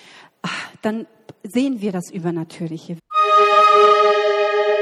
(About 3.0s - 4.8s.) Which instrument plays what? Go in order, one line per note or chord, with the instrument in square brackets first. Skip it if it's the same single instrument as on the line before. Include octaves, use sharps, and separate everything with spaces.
[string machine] G#4 D#5 [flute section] D#6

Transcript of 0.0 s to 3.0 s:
ach, dann sehen wir das Übernatürliche.